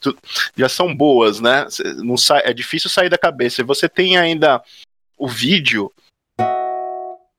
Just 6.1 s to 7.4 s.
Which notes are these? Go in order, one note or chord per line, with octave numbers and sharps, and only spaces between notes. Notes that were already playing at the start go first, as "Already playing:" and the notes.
F#4 D#5 E5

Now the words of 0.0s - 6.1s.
já são boas, né? Não sai, é difícil sair da cabeça. E você tem ainda o vídeo,